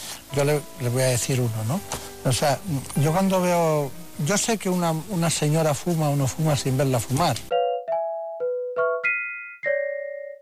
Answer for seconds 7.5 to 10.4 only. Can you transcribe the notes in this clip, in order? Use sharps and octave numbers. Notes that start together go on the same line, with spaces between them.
B4 C#5 F5 F7
E5 G#5
B4
B4 E5 C#6 F6
F6 B6 C7 D#7
C#5 D5 A#6 C7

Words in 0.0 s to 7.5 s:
Yo le, voy a decir uno, ¿no? O sea, yo cuando veo yo sé que una, una señora fuma o no fuma sin verla fumar.